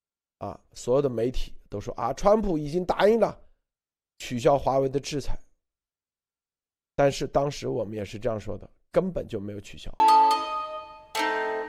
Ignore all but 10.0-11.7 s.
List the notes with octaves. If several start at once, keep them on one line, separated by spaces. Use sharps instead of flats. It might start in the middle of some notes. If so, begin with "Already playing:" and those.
Already playing: C#4 E4 A4
D#5
D#5
A3 C4 D#4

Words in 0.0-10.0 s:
啊，所有的媒体都说啊，川普已经答应了。取消华为的制裁，但是当时我们也是这样说的，根本就没有取消，